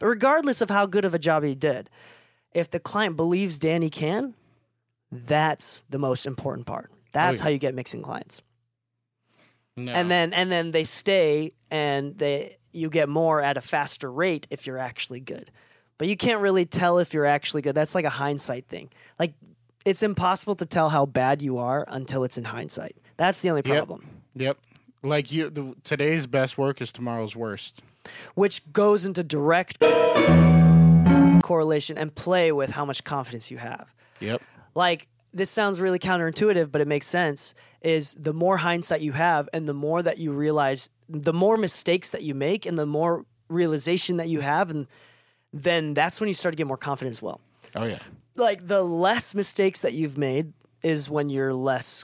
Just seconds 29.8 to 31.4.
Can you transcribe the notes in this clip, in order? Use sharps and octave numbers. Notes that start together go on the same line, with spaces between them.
A#4 B4 D#5 E5
E4 C#5 D5
E2
F3 C#4